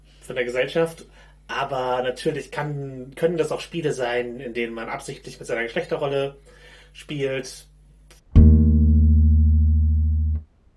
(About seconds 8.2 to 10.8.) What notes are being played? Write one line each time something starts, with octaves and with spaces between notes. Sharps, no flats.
D#2 A3